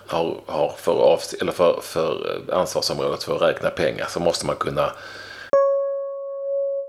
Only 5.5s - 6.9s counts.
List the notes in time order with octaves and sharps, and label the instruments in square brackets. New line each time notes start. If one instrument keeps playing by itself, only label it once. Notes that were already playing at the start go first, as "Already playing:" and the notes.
[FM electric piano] C#5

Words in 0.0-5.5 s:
ha, ha för, eller för, för ansvarsområdet för att räkna pengar så måste man kunna